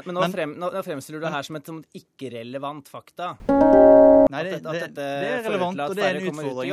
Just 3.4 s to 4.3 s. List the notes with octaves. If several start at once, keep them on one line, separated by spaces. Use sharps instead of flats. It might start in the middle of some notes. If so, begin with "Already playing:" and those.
C#4
D#4
G4